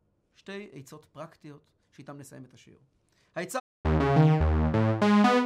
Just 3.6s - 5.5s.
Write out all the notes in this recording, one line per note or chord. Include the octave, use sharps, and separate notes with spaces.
D#2
C#3
D#3
D#2
A2
G#3
B3